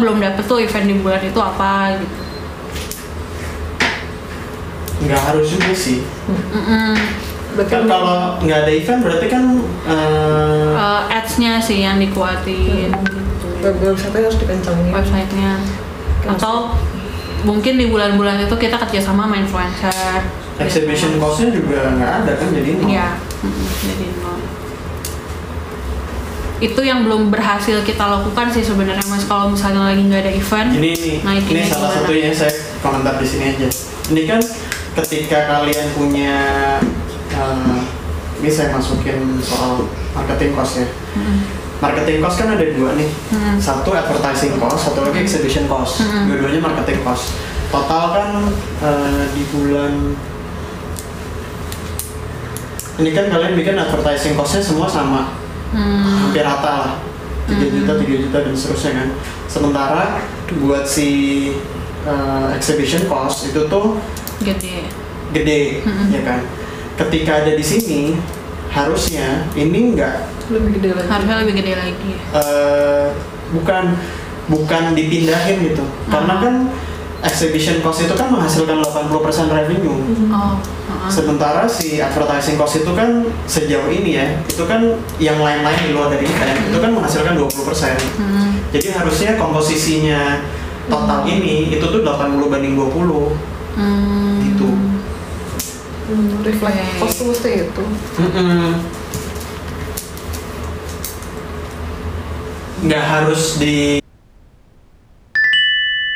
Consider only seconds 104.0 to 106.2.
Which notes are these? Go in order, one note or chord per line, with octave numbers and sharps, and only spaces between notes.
A6
B6
F#7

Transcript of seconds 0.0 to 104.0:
belum dapet tuh event di bulan itu apa gitu. Nggak harus juga sih. Mm-mm. Berarti kan kalau nggak ada event berarti kan eh, Eh, ads-nya sih yang dikuatin. Web website harus dikencangin. websitenya. Atau mungkin di bulan-bulan itu kita kerja sama sama influencer exhibition cost-nya juga nggak ada kan jadi nol. Iya, jadi nol. Itu yang belum berhasil kita lakukan sih sebenarnya mas. Kalau misalnya lagi nggak ada event, ini nih naikinnya ini salah gimana? satunya yang saya komentar di sini aja ini kan ketika kalian punya eh, ini saya masukin soal marketing cost ya marketing cost kan ada dua nih Mm. satu advertising cost satu lagi exhibition cost Mm. dua-duanya marketing cost total kan eh, di bulan ini kan kalian bikin advertising costnya semua sama Hmm, hampir rata lah 3 juta, 3 juta dan seterusnya kan sementara buat si uh, exhibition cost itu tuh gede. gede Mm-mm. ya kan ketika ada di sini harusnya ini enggak Lebih gede lagi. Harusnya lebih gede lagi. uh, bukan bukan dipindahin gitu karena kan exhibition cost itu kan menghasilkan 80% revenue Oh, uh-uh. Sementara si advertising cost itu kan sejauh ini ya, itu kan yang lain-lain di luar dari event, itu kan menghasilkan 20%. Hmm, Jadi harusnya komposisinya total ini itu tuh 80 banding 20 hmm. gitu. Hmm, reflect cost tuh mesti itu. Nggak harus di